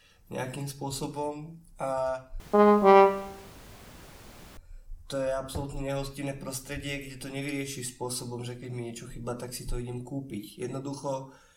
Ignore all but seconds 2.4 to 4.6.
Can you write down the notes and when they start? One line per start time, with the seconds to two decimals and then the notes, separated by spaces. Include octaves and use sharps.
2.53 G#3
2.83 G3